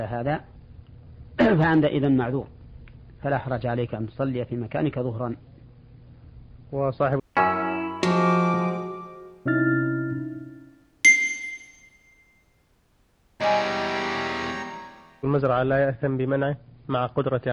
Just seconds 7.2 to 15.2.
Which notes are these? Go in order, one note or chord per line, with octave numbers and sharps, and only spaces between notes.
F#2 C#4 E4 E6
F3 G#3 F#4 C5 D6
C3 C#4 D#4 E4 F6 A6
C7
E2 G3 G#3 C#5 D#5 G5 G#5 A#5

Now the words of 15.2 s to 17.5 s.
المزرعة لا يأثم بمنعه مع قدرته